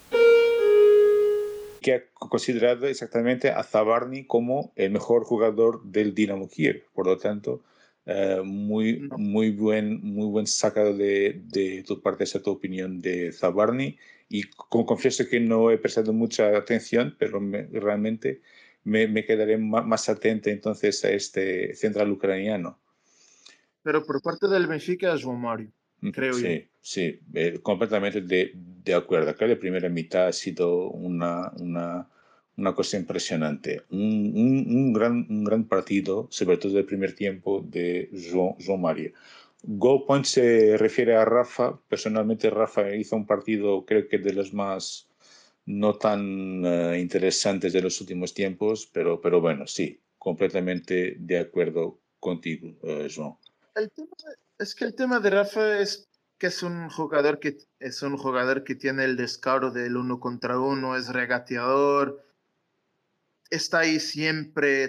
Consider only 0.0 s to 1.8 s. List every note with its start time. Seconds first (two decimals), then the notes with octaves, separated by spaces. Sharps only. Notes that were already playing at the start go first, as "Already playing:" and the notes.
0.13 A#4
0.58 G#4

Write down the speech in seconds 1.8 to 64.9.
que ha considerado exactamente a Zabarni como el mejor jugador del Dinamo Kiev. Por lo tanto, uh, muy, no. muy, buen, muy buen sacado de, de tu parte esa tu opinión de Zabarni. Y como confieso que no he prestado mucha atención, pero me, realmente me, me, quedaré más, más atento entonces a este central ucraniano. Pero por parte del Benfica es Juan Mario creo sí, yo. Sí, eh, completamente de, de, acuerdo. Acá la primera mitad ha sido una, una, una cosa impresionante. Un, un, un, gran, un gran partido, sobre todo el primer tiempo de João, João Mario. Go Point se refiere a Rafa. Personalmente, Rafa hizo un partido, creo que de los más no tan uh, interesantes de los últimos tiempos, pero, pero bueno, sí, completamente de acuerdo contigo, uh, João. El tema es que el tema de Rafa es que es un jugador que es un jugador que tiene el descaro del uno contra uno, es regateador, está ahí siempre,